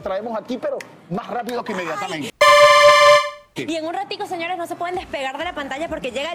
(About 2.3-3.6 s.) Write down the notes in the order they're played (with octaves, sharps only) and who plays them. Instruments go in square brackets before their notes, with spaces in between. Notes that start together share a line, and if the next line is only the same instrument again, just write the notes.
[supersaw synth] D5 C6